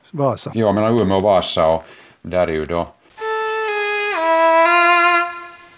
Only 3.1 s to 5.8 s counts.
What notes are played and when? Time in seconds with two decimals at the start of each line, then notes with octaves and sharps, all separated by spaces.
3.21 A4
3.68 G#4
4.17 E4
4.65 F4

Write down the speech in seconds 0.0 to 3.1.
Vasa. Ja, mellan Umeå och Vasa och där är ju då